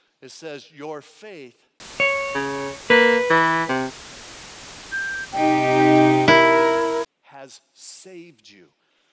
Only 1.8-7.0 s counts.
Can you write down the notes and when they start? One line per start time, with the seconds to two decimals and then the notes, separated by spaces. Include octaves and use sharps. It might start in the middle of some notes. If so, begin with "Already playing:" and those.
2.00 C#5
2.35 C#3
2.90 A#3 B4
3.30 E3
3.69 C3
4.92 G6
5.32 C3 D#4 G4 G5
6.28 E4 A#4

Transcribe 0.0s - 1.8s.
it says, Your faith